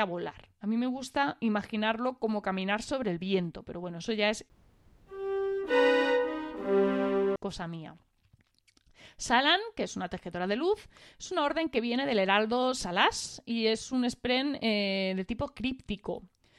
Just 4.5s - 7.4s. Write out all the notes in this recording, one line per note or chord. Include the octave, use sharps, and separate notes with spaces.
G4
C#4 D#4 B4 A#5
D#4
G3 C4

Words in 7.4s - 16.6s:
cosa mía. Salan, que es una tejedora de luz, es una orden que viene del heraldo Salas y es un spren eh, de tipo críptico